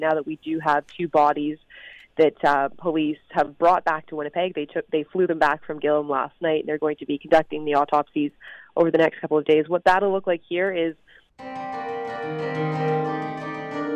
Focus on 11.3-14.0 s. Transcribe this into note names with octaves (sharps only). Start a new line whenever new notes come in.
G3 C4
G3
A#3 F#4 A#4 D5
G3
A#3 F#4 A#4 D5
D#3
G3 C4 G4 A#4
D#3
G3 C4 G4 A#4
A3
D#4 G4 D5
A3
D#4 G4 D5
G3
D4 F#4 A#4 D5